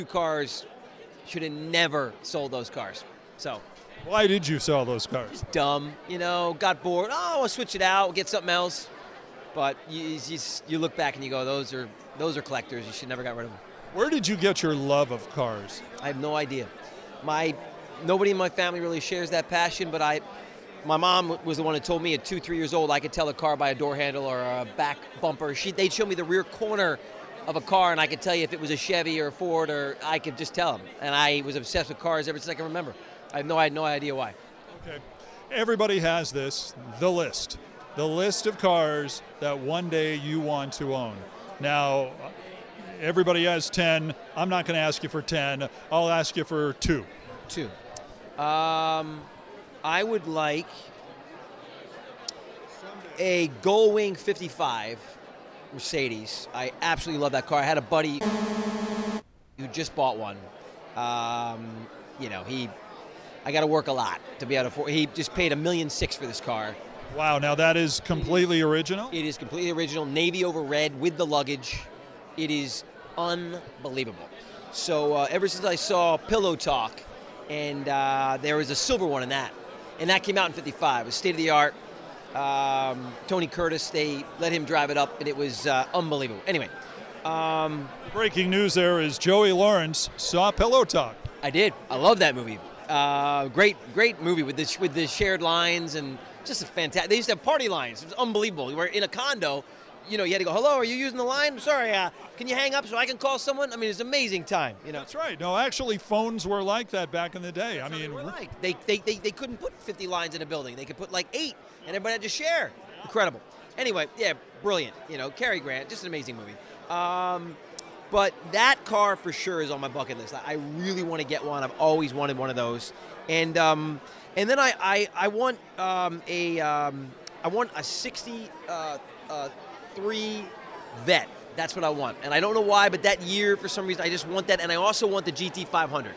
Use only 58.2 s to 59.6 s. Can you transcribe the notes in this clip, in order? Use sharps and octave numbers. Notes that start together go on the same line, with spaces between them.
G#3 A3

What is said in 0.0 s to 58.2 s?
cars should have never sold those cars. So, Why did you sell those cars? dumb, you know, got bored. Oh, I'll switch it out, get something else. But you, you, you look back and you go, those are those are collectors. You should never got rid of them. Where did you get your love of cars? I have no idea. My nobody in my family really shares that passion, but I. My mom was the one who told me at two, three years old I could tell a car by a door handle or a back bumper. She, they'd show me the rear corner of a car, and I could tell you if it was a Chevy or a Ford, or I could just tell them. And I was obsessed with cars ever since I can remember. I have no, I had no idea why. Okay. Everybody has this, the list. The list of cars that one day you want to own. Now, everybody has 10. I'm not going to ask you for 10. I'll ask you for two. Two. Um, I would like a Gullwing 55 Mercedes. I absolutely love that car. I had a buddy